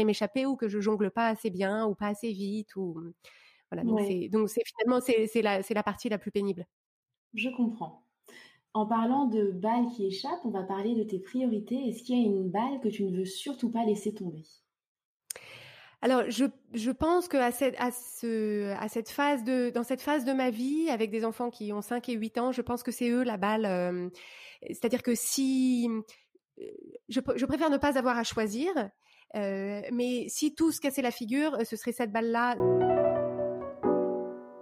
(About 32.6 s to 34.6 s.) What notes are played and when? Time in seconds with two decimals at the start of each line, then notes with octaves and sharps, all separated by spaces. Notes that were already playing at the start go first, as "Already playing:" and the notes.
Already playing: B2 F#3 B3 E4
32.81 F#5
32.89 E5
32.97 D5
33.04 E5
33.15 D5
33.38 D5
33.61 C#5
33.83 F#3 B3 D4 G#4